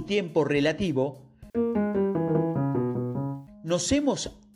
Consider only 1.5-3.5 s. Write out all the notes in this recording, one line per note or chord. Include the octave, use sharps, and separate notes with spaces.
A#3
G#3
G3
E3
D#3
E3
C#3
B2
B2
C#3